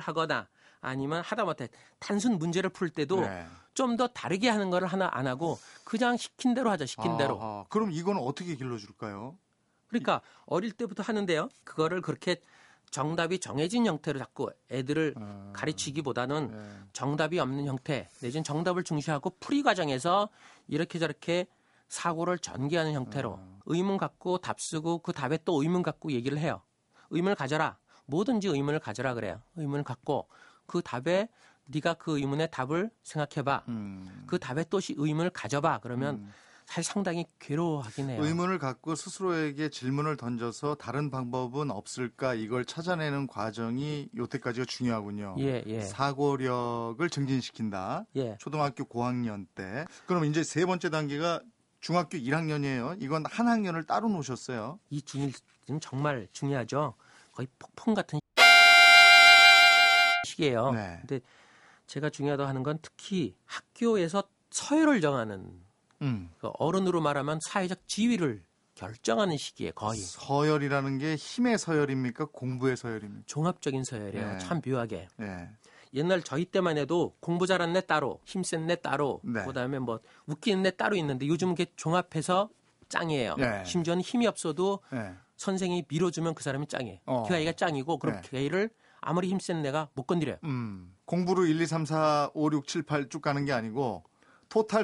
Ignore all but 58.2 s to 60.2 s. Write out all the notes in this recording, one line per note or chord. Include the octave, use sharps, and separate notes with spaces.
F5 G5